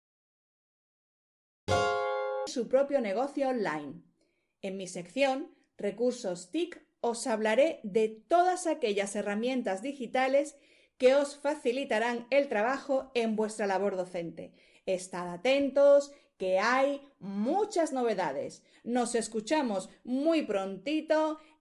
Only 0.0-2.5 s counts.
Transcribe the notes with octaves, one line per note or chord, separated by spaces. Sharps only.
G#4 C5 C#5 F5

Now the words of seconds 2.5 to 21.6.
su propio negocio online. En mi sección Recursos TIC os hablaré de todas aquellas herramientas digitales que os facilitarán el trabajo en vuestra labor docente. Estad atentos, que hay muchas novedades. Nos escuchamos muy prontito